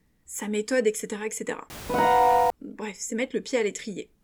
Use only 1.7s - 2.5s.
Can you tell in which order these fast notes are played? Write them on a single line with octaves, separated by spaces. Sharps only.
B4 F#5 A#5 F5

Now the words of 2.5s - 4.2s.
Bref, c'est mettre le pied à l'étrier.